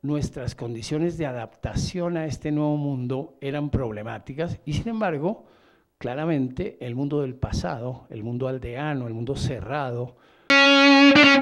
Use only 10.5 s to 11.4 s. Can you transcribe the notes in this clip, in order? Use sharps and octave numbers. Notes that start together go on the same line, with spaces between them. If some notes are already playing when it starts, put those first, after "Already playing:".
Already playing: C#4
D4
C#4